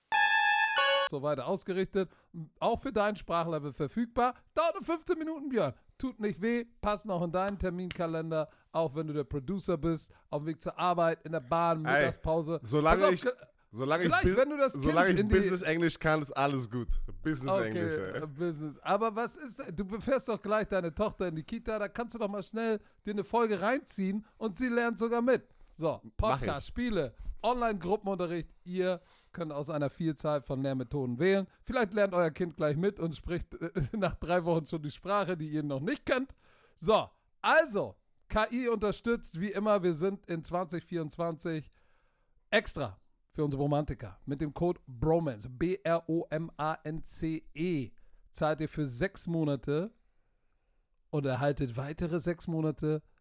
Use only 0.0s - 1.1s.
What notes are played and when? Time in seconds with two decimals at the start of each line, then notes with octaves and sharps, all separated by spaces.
0.12 G#5 A5
0.76 C#5 F#6